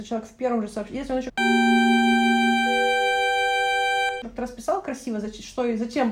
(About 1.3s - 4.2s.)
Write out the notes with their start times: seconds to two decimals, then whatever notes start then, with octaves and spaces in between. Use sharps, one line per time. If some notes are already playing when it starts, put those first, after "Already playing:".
1.37 A#3 F#4 G4 G5
2.66 G4 B4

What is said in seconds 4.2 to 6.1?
как-то расписал красиво, зачем, что и зачем